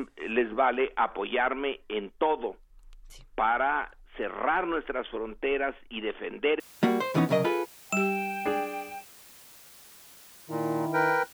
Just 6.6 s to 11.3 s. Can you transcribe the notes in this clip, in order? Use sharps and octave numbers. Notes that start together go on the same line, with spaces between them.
G3 A#3 F#4
C5
F2 E3 G3 B3 C#4 D#4
C2 F#2 C#3 F#3 A#4 D#5
F4 G#4 A4 B4
G3 G4 G5 E7
D4 G#4
A#2 D#3 E4
A#4 B4 G5